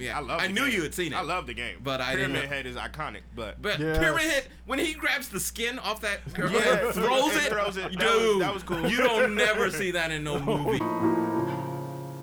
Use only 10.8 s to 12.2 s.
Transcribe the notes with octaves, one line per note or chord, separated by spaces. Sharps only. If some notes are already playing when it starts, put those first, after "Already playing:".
Already playing: A2 F3 A#3 D#4 B5 C#6
A2 F3 A#3 D#4
C#3 F3